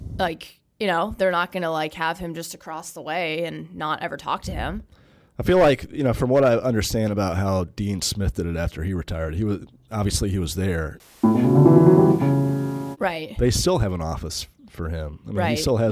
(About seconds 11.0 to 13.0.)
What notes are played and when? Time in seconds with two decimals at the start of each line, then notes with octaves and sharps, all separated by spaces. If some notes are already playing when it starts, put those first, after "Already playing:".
11.23 A2
11.34 B2
11.44 C#3
11.55 D3
11.65 E3
11.76 E3
11.86 F#3
11.97 G3
12.07 F#3
12.21 C#3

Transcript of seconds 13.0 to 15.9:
Right. They still have an office for him. I mean, He still has.